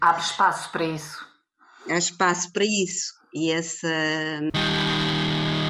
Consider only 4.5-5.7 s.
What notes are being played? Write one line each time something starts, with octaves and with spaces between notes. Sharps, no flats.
D#3 G3